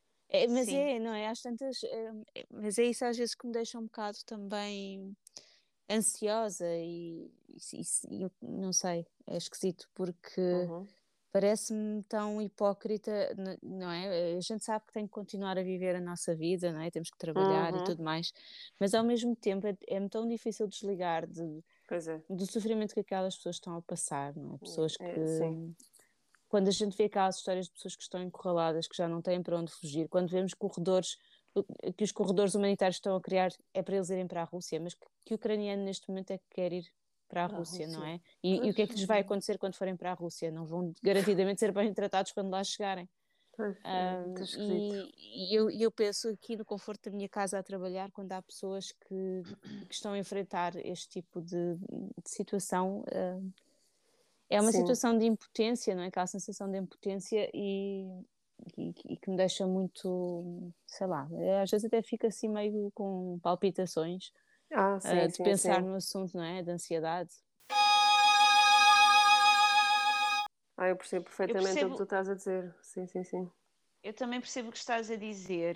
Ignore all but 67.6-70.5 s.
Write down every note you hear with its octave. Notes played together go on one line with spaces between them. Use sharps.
G#5 D#6